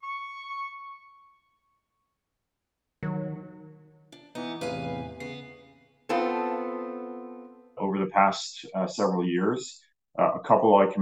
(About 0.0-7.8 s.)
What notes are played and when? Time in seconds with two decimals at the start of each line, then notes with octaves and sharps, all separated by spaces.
0.03 C#6
3.03 D#3 F#3
4.12 D4
4.35 E3 B3 D#4
4.61 E2 A2 C3 B4 F5 G#5
5.20 C#3 B3 C7
6.09 B3 C4 F4 A4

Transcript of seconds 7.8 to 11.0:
over the past uh, several years. Uh, a couple I can